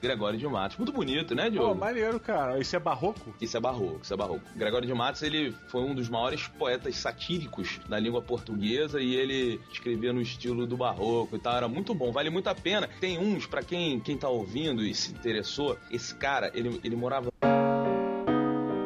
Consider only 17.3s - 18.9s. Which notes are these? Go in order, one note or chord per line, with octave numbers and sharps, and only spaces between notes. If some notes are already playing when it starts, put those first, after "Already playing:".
C#3 A#3 C#4
G3
C#3 B3 D#4
G3